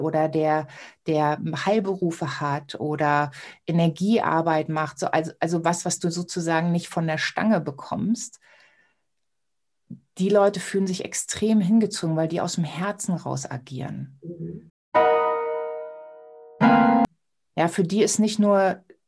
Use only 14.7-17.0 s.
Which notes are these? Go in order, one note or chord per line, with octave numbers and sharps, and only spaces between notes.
A#4 D#5 F#5 B5
A3 A#3 C4 B4 F5 G#5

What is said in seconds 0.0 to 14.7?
oder der, der Heilberufe hat oder Energiearbeit macht, so, also, also was, was du sozusagen nicht von der Stange bekommst, die Leute fühlen sich extrem hingezogen, weil die aus dem Herzen raus agieren.